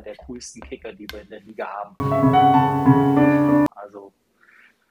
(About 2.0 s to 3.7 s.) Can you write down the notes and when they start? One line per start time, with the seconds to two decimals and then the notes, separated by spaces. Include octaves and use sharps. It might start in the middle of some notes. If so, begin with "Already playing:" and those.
Already playing: G#2 C#3 F#3 C#6
2.12 E5
2.23 C#3
2.33 F#5
2.54 C#3 A5
2.86 C#3
3.17 D4
3.49 D4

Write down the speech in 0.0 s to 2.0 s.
der coolsten Kicker, die wir in der Liga haben.